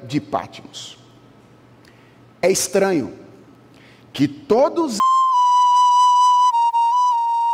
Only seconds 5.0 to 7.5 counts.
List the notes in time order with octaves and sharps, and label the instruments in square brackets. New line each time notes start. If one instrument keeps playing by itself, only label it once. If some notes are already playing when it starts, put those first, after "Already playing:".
Already playing: [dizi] C6
B5
A#5
A#5
B5
A#5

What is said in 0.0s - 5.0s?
de Patmos. É estranho que todos